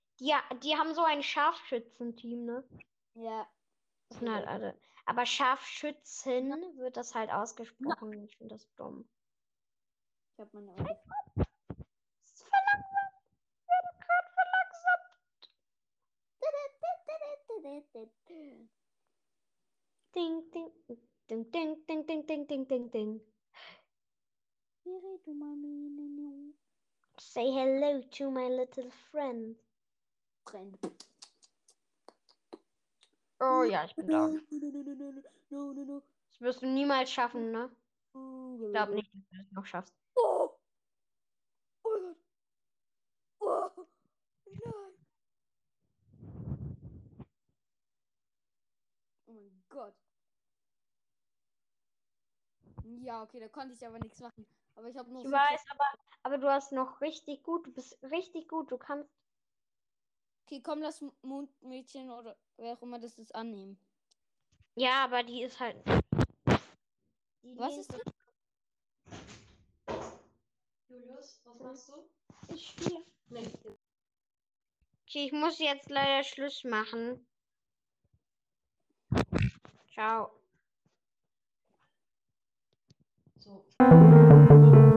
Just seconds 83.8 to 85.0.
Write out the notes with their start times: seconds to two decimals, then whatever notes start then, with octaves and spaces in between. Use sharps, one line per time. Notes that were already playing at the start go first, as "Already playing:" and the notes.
Already playing: B3 C4
83.91 E3
84.01 A3
84.11 D#3 A#3
84.31 D3
84.50 D3 A3
84.61 A#3
84.70 C#3 A3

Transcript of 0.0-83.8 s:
Die, die haben so ein Scharfschützenteam, ne? Ja. Das sind halt alle. Aber Scharfschützen wird das halt ausgesprochen. Ich finde das dumm. Ich hab meine Augen. Es ist verlangsamt. Ich werde gerade verlangsamt. Ding, ding, ding, ding, ding, ding, ding, ding, ding, ding. Say hello to my little friend. Friend. Oh ja, ich bin da. No, no, no, no, no, no, no, no. Das wirst du niemals schaffen, ne? Ich glaube nicht, dass du das noch schaffst. Oh mein Gott! Oh! Nein! Oh mein Gott! Ja, okay, da konnte ich aber nichts machen. Aber ich habe nur Ich so weiß, aber, aber du hast noch richtig gut. Du bist richtig gut. Du kannst. Okay, komm, lass Mondmädchen oder wer auch immer das ist annehmen. Ja, aber die ist halt. Die Was ist das? Julius, was machst du? Ich spiele. Nee. Okay, ich muss jetzt leider Schluss machen. Ciao. So,